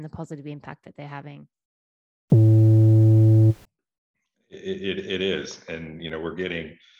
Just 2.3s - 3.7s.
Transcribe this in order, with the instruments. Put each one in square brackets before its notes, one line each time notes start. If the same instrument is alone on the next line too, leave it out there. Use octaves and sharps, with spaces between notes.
[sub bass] A2